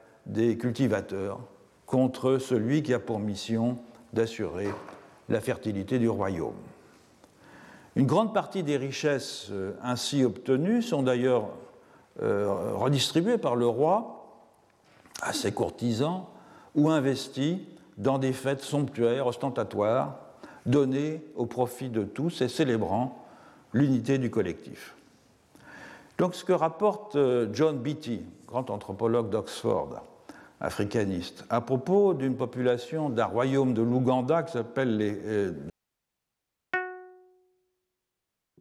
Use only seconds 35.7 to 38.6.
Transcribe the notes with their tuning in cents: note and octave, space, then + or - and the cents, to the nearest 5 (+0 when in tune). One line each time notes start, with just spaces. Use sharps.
F#4 -15